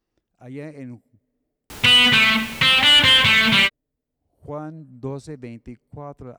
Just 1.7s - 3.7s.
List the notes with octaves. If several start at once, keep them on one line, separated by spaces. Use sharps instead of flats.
B3
A3
C4
D4
C4
A3
G3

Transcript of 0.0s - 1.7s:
Allá en